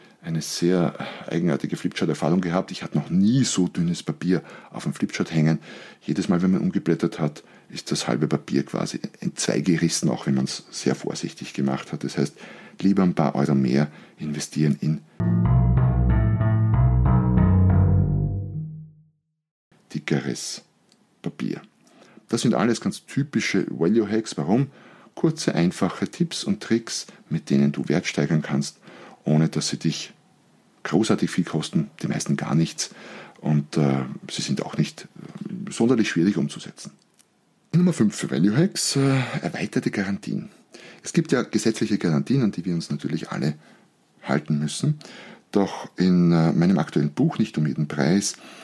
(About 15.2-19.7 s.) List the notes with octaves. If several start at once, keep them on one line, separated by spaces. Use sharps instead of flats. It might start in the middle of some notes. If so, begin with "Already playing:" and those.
Already playing: A2 F3
B1
B1
A2
A2
B1
B1
F#2 D#3
G1